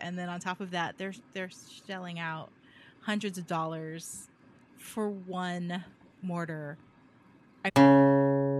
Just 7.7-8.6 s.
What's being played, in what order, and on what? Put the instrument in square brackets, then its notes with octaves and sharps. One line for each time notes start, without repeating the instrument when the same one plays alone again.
[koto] C#3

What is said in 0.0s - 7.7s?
and then on top of that, they're they're shelling out hundreds of dollars for one mortar. I